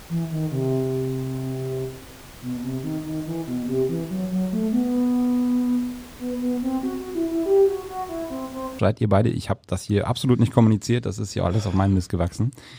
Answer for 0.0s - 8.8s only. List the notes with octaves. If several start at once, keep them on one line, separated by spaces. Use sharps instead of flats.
E3
D#3
C3
B2
C3
D#3
D#3
E3
B2
C3
E3
F#3
F#3
A3
B3
B3
B3
C4
F#4
F#4
E4
E4
G4
F#4
F#4
E4
C4
C4